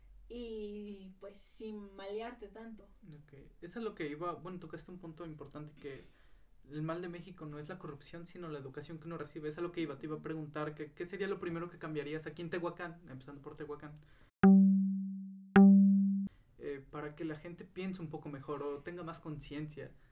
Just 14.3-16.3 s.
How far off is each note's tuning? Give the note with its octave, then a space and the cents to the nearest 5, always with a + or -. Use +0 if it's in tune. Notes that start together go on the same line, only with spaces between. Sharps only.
G3 -25
G3 +0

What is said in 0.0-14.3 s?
y pues sin malearte tanto. Ok, eso es lo que iba, bueno, tocaste un punto importante que el mal de México no es la corrupción, sino la educación que uno recibe. Eso es lo que iba, te iba a preguntar, que, ¿qué sería lo primero que cambiarías aquí en Tehuacán, empezando por Tehuacán,